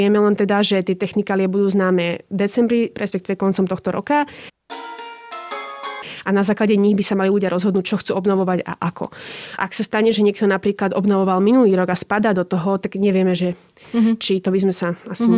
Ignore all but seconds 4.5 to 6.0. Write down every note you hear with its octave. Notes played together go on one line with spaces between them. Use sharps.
E4 F#4 A#4 F5
A#4
F4 E5
G#4 C#5 D#6
G#4 C5 G#5 C#6